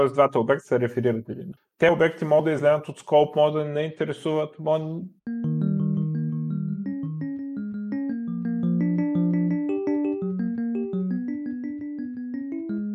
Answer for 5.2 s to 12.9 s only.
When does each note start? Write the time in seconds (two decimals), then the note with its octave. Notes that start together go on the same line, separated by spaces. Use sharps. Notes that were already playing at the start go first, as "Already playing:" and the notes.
5.27 A#3
5.44 D#3
5.62 G3
5.80 D#3
5.97 D#3
6.15 A#3
6.33 D#3
6.50 G3
6.69 G#3
6.86 C#4
7.03 D#3
7.21 C#4
7.39 C#4
7.57 G#3
7.74 G#3
7.92 C#4
8.09 A#3
8.28 F3
8.45 A#3
8.63 F3
8.81 D4
8.98 D4
9.16 F3
9.34 D4
9.51 D4
9.69 G4
9.87 D4
10.05 G4
10.22 F#3
10.40 A#3
10.58 A#3
10.75 G4
10.93 F#3
11.11 B3
11.28 D4
11.46 B3
11.64 D4
11.81 D4
11.99 B3
12.17 B3
12.34 C#4
12.52 E4
12.69 G#3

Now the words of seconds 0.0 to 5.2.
двата обекта се реферират един. Те обекти могат да излезат от скоп, могат да не интересуват, могат